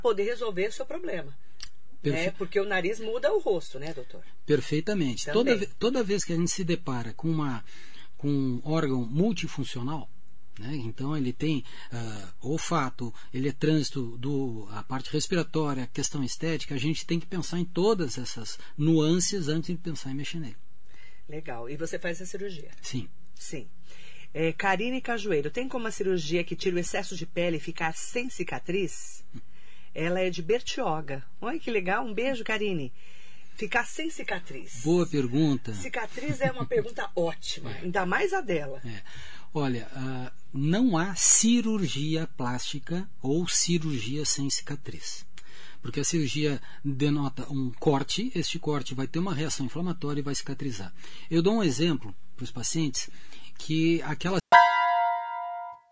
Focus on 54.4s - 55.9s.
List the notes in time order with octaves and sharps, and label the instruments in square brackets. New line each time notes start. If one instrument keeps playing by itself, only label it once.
[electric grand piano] F5 A#5 B5 G6 G#6 B6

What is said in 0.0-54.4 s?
poder resolver o seu problema. Perfe... É, porque o nariz muda o rosto, né, doutor? Perfeitamente. Toda, toda vez que a gente se depara com, uma, com um órgão multifuncional, né? Então ele tem uh, olfato, ele é trânsito, do, a parte respiratória, a questão estética, a gente tem que pensar em todas essas nuances antes de pensar em mexer nele. Legal. E você faz a cirurgia? Sim. Sim. É, Karine Cajueiro, tem como a cirurgia que tira o excesso de pele ficar sem cicatriz? Ela é de Bertioga. Olha que legal, um beijo, Karine. Ficar sem cicatriz. Boa pergunta. Cicatriz é uma pergunta ótima, ainda mais a dela. É. Olha, uh, não há cirurgia plástica ou cirurgia sem cicatriz. Porque a cirurgia denota um corte, este corte vai ter uma reação inflamatória e vai cicatrizar. Eu dou um exemplo para os pacientes que aquela